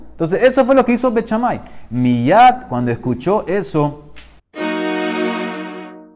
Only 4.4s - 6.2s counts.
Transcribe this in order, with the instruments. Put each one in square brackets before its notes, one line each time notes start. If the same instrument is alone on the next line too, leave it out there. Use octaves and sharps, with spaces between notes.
[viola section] F#3 A#3 D#4 F#4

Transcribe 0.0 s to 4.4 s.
Entonces, eso fue lo que hizo Bechamay. Miyad, cuando escuchó eso,